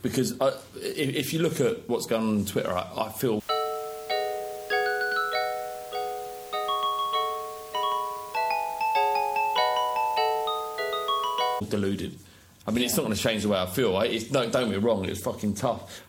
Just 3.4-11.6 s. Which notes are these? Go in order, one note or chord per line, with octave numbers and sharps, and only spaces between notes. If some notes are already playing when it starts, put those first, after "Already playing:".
A4 D#5 F#5 E6
G#4 B4 D#5 F#5
G#4 B4 F#5 G#6
F#6
F#6
F#6
E6
B4 D#5 F#5
G#4 B4 F#5
G#4 D#5 F#5 D#6
C#6
C#6
C#6
A4 D#5 F#5 C#6
G#4 D#5 F#5 B5
C#6
B5
B4 E5 A5
G#5
A5
G#4 C#5 F#5 A5
G#5
A5
B4 D#5 F#5 B5
B5
A5
A4 D#5 F#5 A5
D#6
G#4 B4 E5
D#6
C#6
B5
B4 D#5 F#5 B5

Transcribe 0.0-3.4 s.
Because uh, I, if, you look at what's going on on Twitter, I, I feel